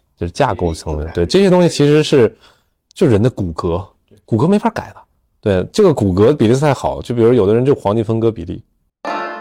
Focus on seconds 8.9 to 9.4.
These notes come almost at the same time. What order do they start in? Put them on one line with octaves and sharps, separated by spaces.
D4 F4 A3